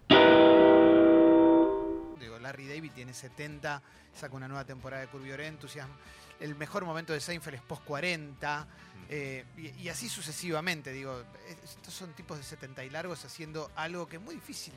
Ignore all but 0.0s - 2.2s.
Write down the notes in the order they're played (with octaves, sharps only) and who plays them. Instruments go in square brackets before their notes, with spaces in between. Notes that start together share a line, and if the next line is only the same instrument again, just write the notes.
[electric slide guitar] D#4 E4 G4 A#4 B4 D#5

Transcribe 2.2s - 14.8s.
Digo, Larry David tiene 70, saca una nueva temporada de Curb Your Enthusiasm. El mejor momento de Seinfeld es post 40, eh, y, y así sucesivamente. Digo, es- estos son tipos de 70 y largos haciendo algo que es muy difícil